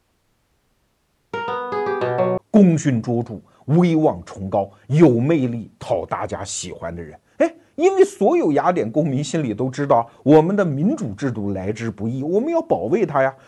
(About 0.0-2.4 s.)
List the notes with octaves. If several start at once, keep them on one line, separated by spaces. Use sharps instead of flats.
A#4
B3
G#4
G4
B2
F#3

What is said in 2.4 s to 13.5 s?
功勋卓著。威望崇高、有魅力、讨大家喜欢的人，因为所有雅典公民心里都知道，我们的民主制度来之不易，我们要保卫它呀。